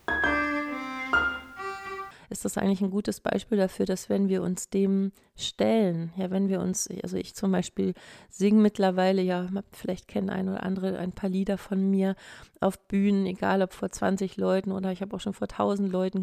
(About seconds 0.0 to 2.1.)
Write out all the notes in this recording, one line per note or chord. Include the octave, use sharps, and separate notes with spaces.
G#6
D4 G6
C4
F6
G4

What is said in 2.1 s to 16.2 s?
ist das eigentlich ein gutes Beispiel dafür, dass wenn wir uns dem stellen, ja, wenn wir uns, also ich zum Beispiel singe mittlerweile, ja, vielleicht kennen ein oder andere ein paar Lieder von mir auf Bühnen, egal ob vor 20 Leuten oder ich habe auch schon vor 1000 Leuten